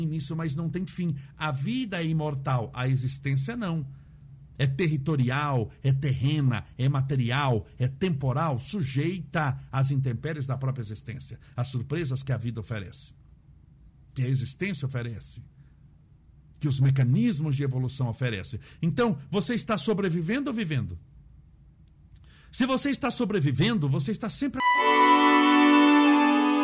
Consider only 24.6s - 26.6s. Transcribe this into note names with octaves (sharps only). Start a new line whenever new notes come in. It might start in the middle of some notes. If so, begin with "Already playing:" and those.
Already playing: B5
B3 D4 F#4 A4
A5
B3 D4 G#4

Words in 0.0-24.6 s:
início, mas não tem fim. A vida é imortal, a existência não. É territorial, é terrena, é material, é temporal, sujeita às intempéries da própria existência, às surpresas que a vida oferece, que a existência oferece, que os mecanismos de evolução oferecem. Então, você está sobrevivendo ou vivendo? Se você está sobrevivendo, você está sempre